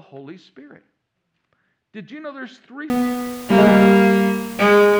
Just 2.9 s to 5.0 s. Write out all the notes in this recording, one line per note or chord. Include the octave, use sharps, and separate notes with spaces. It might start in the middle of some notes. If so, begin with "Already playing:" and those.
Already playing: B3
G3 A#3
G#3
G3
G#3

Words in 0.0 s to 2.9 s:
Holy Spirit. Did you know there's three